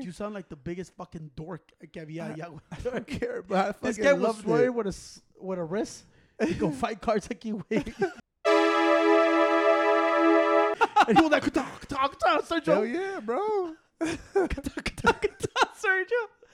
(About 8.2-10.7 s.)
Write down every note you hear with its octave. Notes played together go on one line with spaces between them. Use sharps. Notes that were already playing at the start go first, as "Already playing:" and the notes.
E4 G#4 D5 E5